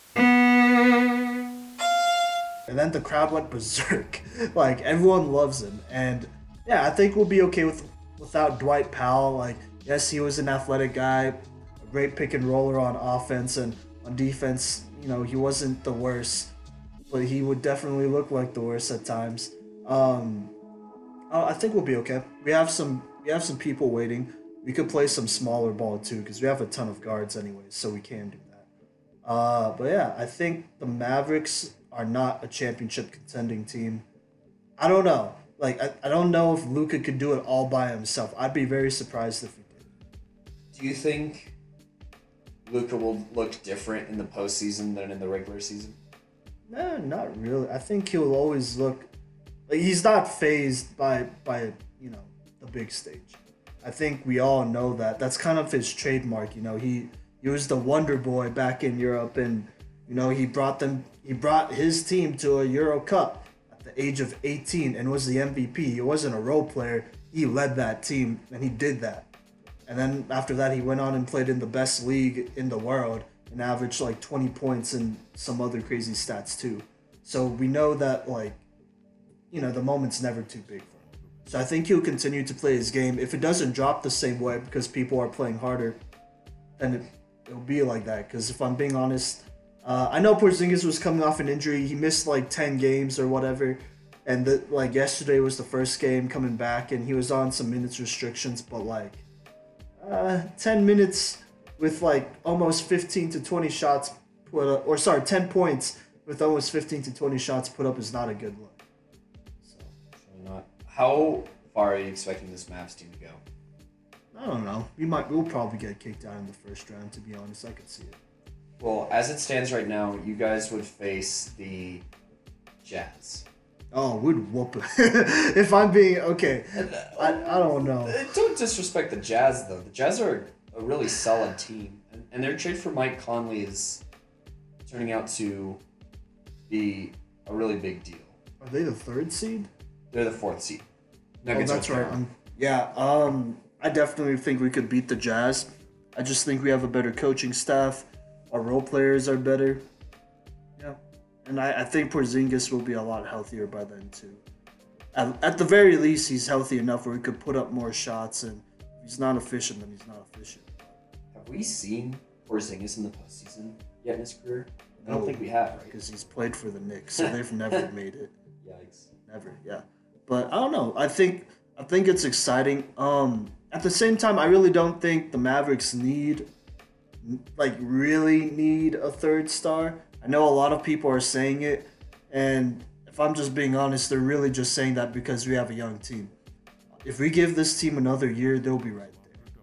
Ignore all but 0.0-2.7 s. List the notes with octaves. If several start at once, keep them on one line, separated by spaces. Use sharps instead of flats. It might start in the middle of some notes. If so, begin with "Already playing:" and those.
B3
F5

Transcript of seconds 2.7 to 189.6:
And then the crowd went berserk. like everyone loves him. And yeah, I think we'll be okay with without Dwight Powell. Like, yes, he was an athletic guy, a great pick and roller on offense and on defense, you know, he wasn't the worst but he would definitely look like the worst at times. Um, I think we'll be okay. We have some we have some people waiting. We could play some smaller ball too because we have a ton of guards anyway, so we can do that. Uh, but yeah, I think the Mavericks are not a championship contending team. I don't know. Like I, I don't know if Luka could do it all by himself. I'd be very surprised if he did. Do you think Luka will look different in the postseason than in the regular season? No, not really. I think he'll always look like he's not fazed by by you know the big stage. I think we all know that. That's kind of his trademark. You know, he he was the wonder boy back in Europe, and you know he brought them. He brought his team to a Euro Cup the age of 18 and was the MVP. He wasn't a role player. He led that team, and he did that. And then after that, he went on and played in the best league in the world and averaged like 20 points and some other crazy stats too. So we know that like, you know, the moment's never too big for him. So I think he'll continue to play his game. If it doesn't drop the same way because people are playing harder, then it, it'll be like that. Because if I'm being honest, uh, I know Porzingis was coming off an injury. He missed like 10 games or whatever. And the, like yesterday was the first game coming back, and he was on some minutes restrictions. But like, uh, 10 minutes with like almost 15 to 20 shots put up, or sorry, 10 points with almost 15 to 20 shots put up is not a good look. So, not. How far are you expecting this Mavs team to go? I don't know. We might, we'll probably get kicked out in the first round. To be honest, I could see it. Well, as it stands right now, you guys would face the Jazz. Oh, we'd whoop it. if I'm being okay, I, I don't know. Uh, Don't disrespect the Jazz, though. The Jazz are a really solid team, and, and their trade for Mike Conley is turning out to be a really big deal. Are they the third seed? They're the fourth seed. Oh, Nuggets are that's right. Um, yeah. Um, I definitely think we could beat the Jazz. I just think we have a better coaching staff. Our role players are better. Yeah, and I, I think Porzingis will be a lot healthier by then too. At, at the very least, he's healthy enough where he could put up more shots. And if he's not efficient, then he's not efficient. Have we seen Porzingis in the postseason yet in his career? I don't No. think we have, right? Because he's played for the Knicks, so they've never made it. Yikes. Never, yeah. But I don't know. I think I think it's exciting. Um, at the same time, I really don't think the Mavericks need, like, really need a third star. I know a lot of people are saying it, and if I'm just being honest, they're really just saying that because we have a young team. If we give this team another year, they'll be right there.